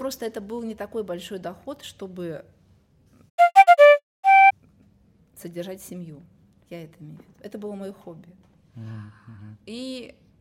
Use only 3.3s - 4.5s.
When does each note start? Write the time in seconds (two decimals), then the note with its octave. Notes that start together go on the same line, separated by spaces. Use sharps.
3.39 F5
3.56 G5
3.68 F5
3.78 D5
4.25 G5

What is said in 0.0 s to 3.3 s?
просто это был не такой большой доход, чтобы